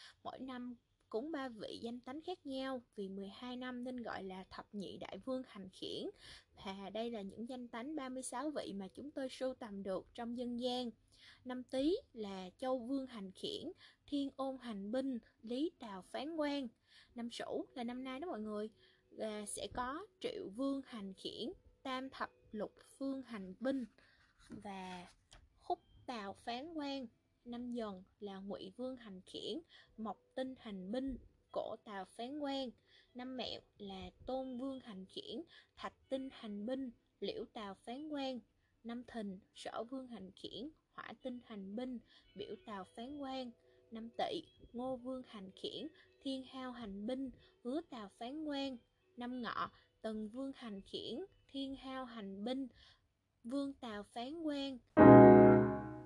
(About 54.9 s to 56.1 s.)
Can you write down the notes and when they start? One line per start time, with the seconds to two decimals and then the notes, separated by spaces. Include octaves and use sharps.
54.97 C#2 B2 G#3 D#4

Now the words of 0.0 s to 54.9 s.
Mỗi năm cũng ba vị danh tánh khác nhau vì 12 năm nên gọi là thập nhị đại vương hành khiển. Và đây là những danh tánh 36 vị mà chúng tôi sưu tầm được trong dân gian. Năm tý là châu vương hành khiển, thiên ôn hành binh, lý đào phán quan năm sửu là năm nay đó mọi người là sẽ có triệu vương hành khiển, tam thập lục phương hành binh và khúc tào phán quan năm dần là ngụy vương hành khiển, mộc tinh hành binh, cổ tào phán quan. Năm mẹo là tôn vương hành khiển, thạch tinh hành binh, liễu tào phán quan. Năm thìn, sở vương hành khiển, hỏa tinh hành binh, biểu tào phán quan. Năm tỵ, ngô vương hành khiển, thiên hao hành binh, hứa tào phán quan. Năm ngọ, tần vương hành khiển, thiên hao hành binh, vương tào phán quan.